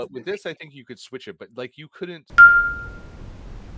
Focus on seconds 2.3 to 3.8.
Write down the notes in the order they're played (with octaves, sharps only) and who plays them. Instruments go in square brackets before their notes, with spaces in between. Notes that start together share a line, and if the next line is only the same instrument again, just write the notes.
[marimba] F6